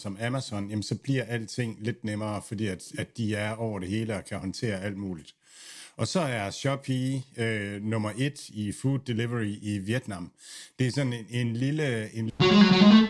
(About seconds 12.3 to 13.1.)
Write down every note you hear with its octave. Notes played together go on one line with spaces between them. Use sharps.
F#3
G#3
F#3
F#3
G#3
A3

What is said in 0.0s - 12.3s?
som Amazon, jamen så bliver alting lidt nemmere, fordi at, at de er over det hele og kan håndtere alt muligt. Og så er Shopee øh, nummer et i food delivery i Vietnam. Det er sådan en, en, lille, en